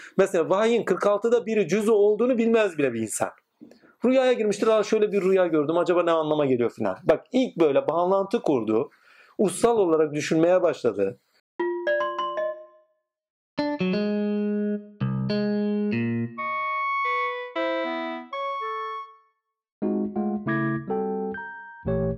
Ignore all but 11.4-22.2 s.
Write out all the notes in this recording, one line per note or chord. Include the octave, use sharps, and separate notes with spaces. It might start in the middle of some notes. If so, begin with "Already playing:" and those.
F4
D5
C6
C6
D#5
D4
F#3
G#3
C2
G#3
A#2
D#5 C#6
B4
E4 C5
B3
C#5 C#6
A4
G#3 C4 D#4 F4 F#4
G#3 A3 F4 F#5
C#3 A3 E4 D6 G#6 A#6
G3 C4 F#4 A4 G5
A#5 G6
A1 A#2 E3 A3 G4 C#5